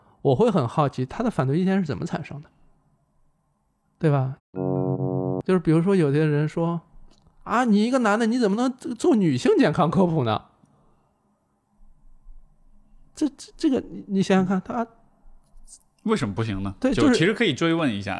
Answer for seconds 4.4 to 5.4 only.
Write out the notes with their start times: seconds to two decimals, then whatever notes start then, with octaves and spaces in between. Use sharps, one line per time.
4.56 F#2 C#3
4.76 C3
4.98 F#2